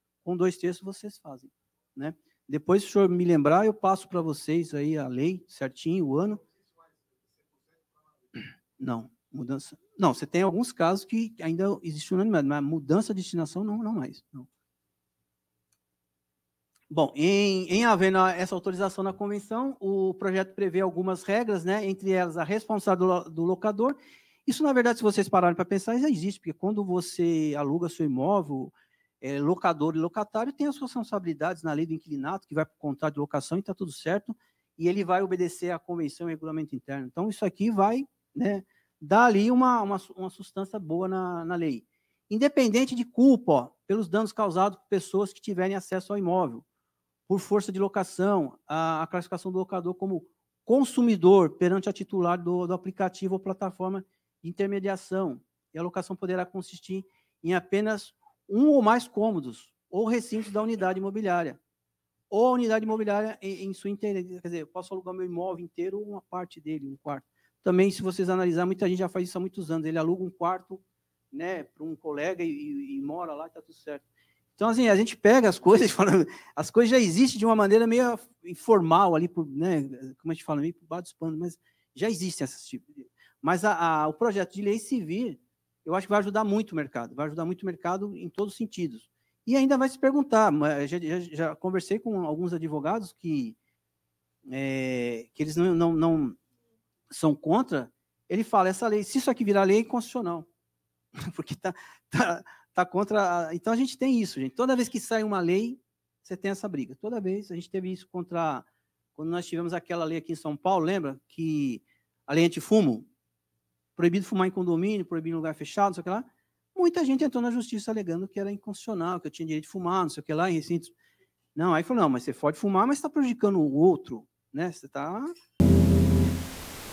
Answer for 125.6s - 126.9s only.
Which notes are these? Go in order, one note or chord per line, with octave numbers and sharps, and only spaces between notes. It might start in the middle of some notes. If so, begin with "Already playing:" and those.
Already playing: F1 E2 E3 G3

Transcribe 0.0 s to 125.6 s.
com dois terços, vocês fazem. Né? Depois, se o senhor me lembrar, eu passo para vocês aí a lei certinho, o ano. Não, mudança. Não, você tem alguns casos que ainda existe unanimidade, mas mudança de destinação não, não mais. Não. Bom, em, em havendo essa autorização na convenção, o projeto prevê algumas regras, né, entre elas a responsabilidade do, do locador. Isso, na verdade, se vocês pararem para pensar, já existe, porque quando você aluga seu imóvel, é, locador e locatário tem as responsabilidades na lei do inquilinato, que vai para o contrato de locação e está tudo certo, e ele vai obedecer à convenção e regulamento interno. Então, isso aqui vai né, dar ali uma, uma, uma substância boa na, na lei. Independente de culpa, ó, pelos danos causados por pessoas que tiverem acesso ao imóvel por força de locação, a, a classificação do locador como consumidor perante a titular do, do aplicativo ou plataforma de intermediação. E a locação poderá consistir em apenas um ou mais cômodos ou recintos da unidade imobiliária. Ou a unidade imobiliária em, em sua inteira. Quer dizer, eu posso alugar meu imóvel inteiro ou uma parte dele, um quarto. Também, se vocês analisar, muita gente já faz isso há muitos anos. Ele aluga um quarto né, para um colega e, e, e mora lá e está tudo certo. Então, assim, a gente pega as coisas, fala, as coisas já existem de uma maneira meio informal ali, por, né, como a gente fala, meio por baixo dos panos, mas já existem esses tipos. Mas a, a, o projeto de lei civil, eu acho que vai ajudar muito o mercado, vai ajudar muito o mercado em todos os sentidos. E ainda vai se perguntar, já, já, já conversei com alguns advogados que, é, que eles não, não, não são contra, ele fala, essa lei, se isso aqui virar lei, é inconstitucional. Porque está tá, tá contra. A... Então a gente tem isso, gente. Toda vez que sai uma lei, você tem essa briga. Toda vez a gente teve isso contra quando nós tivemos aquela lei aqui em São Paulo, lembra que a lei antifumo, proibido fumar em condomínio, proibido em lugar fechado, não sei o que lá. Muita gente entrou na justiça alegando que era inconstitucional, que eu tinha direito de fumar, não sei o que lá, em recintos. Não, aí falou, não, mas você pode fumar, mas está prejudicando o outro, né? Você está